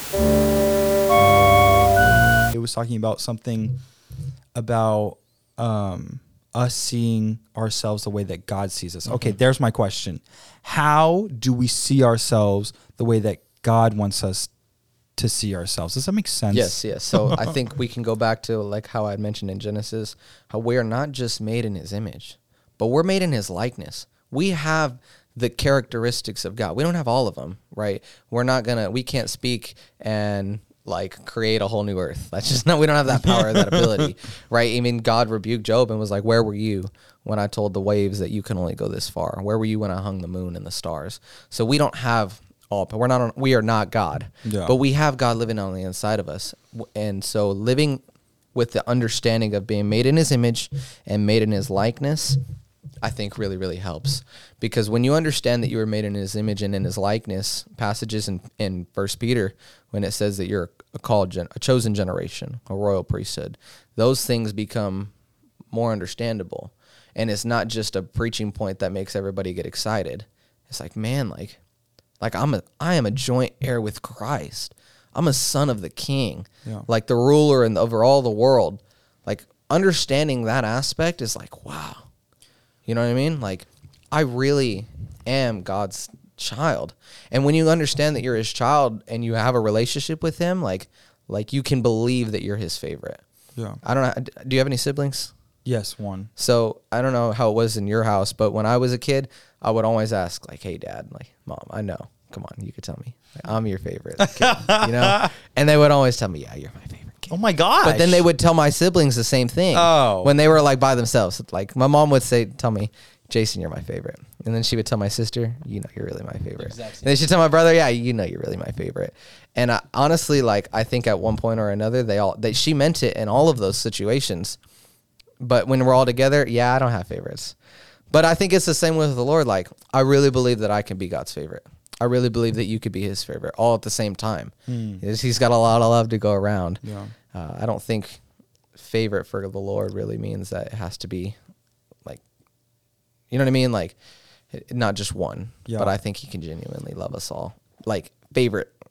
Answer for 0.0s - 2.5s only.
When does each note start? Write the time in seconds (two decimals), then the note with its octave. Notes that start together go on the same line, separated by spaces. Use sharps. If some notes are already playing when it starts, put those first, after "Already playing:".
0.13 D2 G3
1.09 C#2 G2 F5 C#6
1.96 A#1 F#6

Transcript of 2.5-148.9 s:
It was talking about something about um, us seeing ourselves the way that God sees us. Okay, there's my question: How do we see ourselves the way that God wants us to see ourselves? Does that make sense? Yes, yes. So I think we can go back to like how I mentioned in Genesis, how we are not just made in His image, but we're made in His likeness. We have the characteristics of God. We don't have all of them, right? We're not gonna. We can't speak and like create a whole new earth. That's just no. We don't have that power, that ability, right? I mean, God rebuked Job and was like, "Where were you when I told the waves that you can only go this far? Where were you when I hung the moon and the stars?" So we don't have all. but We're not. On, we are not God. Yeah. But we have God living on the inside of us. And so living with the understanding of being made in his image and made in his likeness, I think really, really helps. Because when you understand that you were made in his image and in his likeness, passages in, in First Peter, when it says that you're a called gen- a chosen generation, a royal priesthood, those things become more understandable. And it's not just a preaching point that makes everybody get excited. It's like, man, like like I'm a I am a joint heir with Christ. I'm a son of the king. Yeah. Like the ruler and over all the world. Like understanding that aspect is like, wow. You know what I mean? Like I really am God's child. And when you understand that you're his child and you have a relationship with him, like like you can believe that you're his favorite. Yeah. I don't know. Do you have any siblings? Yes, one. So I don't know how it was in your house, but when I was a kid, I would always ask, like, "Hey, Dad, like, Mom, I know. Come on, you could tell me. Like, I'm your favorite, kid," you know." And they would always tell me, "Yeah, you're my favorite kid." Oh my god! But then they would tell my siblings the same thing. Oh. when they were like by themselves. Like my mom would say, "Tell me, Jason, you're my favorite," And then she would tell my sister, "You know, you're really my favorite." Exact And then she'd tell my brother, "Yeah, you know, you're really my favorite." And I, honestly, like I think at one point or another, they all that she meant it in all of those situations. But when we're all together, yeah, I don't have favorites. But I think it's the same with the Lord. Like I really believe that I can be God's favorite. I really believe that you could be His favorite, all at the same time. He's- He's got a lot of love to go around. Yeah. Uh, I don't think favorite for the Lord really means that it has to be like, you know what I mean? Like, not just one. Yeah. But I think He can genuinely love us all. Like favorite,